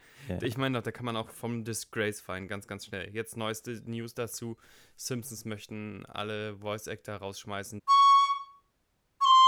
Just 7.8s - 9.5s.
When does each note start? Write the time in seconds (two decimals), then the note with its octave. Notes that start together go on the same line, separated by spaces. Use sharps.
7.88 C#6
9.21 C#6
9.25 C6